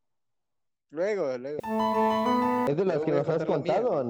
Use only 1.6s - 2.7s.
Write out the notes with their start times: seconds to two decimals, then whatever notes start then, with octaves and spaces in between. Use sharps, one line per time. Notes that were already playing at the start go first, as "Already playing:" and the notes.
1.63 A3 A5
1.79 B5
1.94 A3 A5
2.10 B5
2.26 B3 B5
2.42 A5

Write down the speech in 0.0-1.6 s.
Luego, luego.